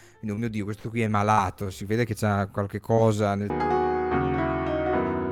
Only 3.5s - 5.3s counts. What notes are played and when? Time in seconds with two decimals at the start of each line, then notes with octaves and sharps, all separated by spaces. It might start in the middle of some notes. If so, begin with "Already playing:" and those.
Already playing: D#2 D#3 F#3 B3 G#4
3.60 G#4
3.70 F#4
4.11 D#2 C#3 F#3 F#4
4.34 F#4
4.38 E4
4.66 D#4
4.86 F#4
4.93 F#2 D#3 F#3 B3 E4